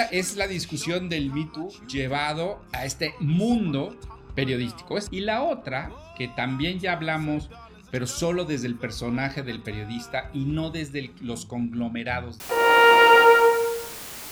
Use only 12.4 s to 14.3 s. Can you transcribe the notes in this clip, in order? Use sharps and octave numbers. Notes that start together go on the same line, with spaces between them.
A#4